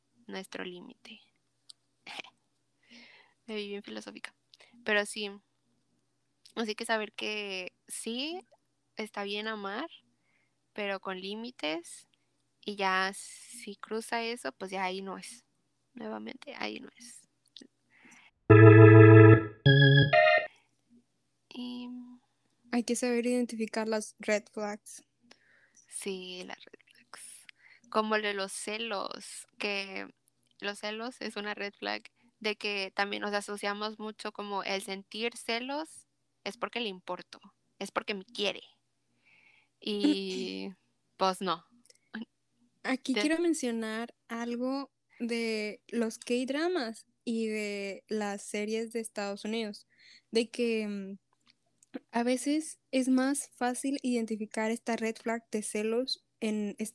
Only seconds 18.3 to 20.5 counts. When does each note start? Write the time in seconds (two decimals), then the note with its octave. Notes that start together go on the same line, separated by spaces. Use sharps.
18.50 A2 E4 G#4 A4
19.66 C#3 G#6
20.13 D#5 F5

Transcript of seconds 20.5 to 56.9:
Y... Hay que saber identificar las red flags. Sí, las red flags. Como el de los celos, que los celos es una red flag de que también nos asociamos mucho como el sentir celos es porque le importo, es porque me quiere. Y pues no. Aquí quiero mencionar algo de los K-dramas y de las series de Estados Unidos, de que mm, a veces es más fácil identificar esta red flag de celos en,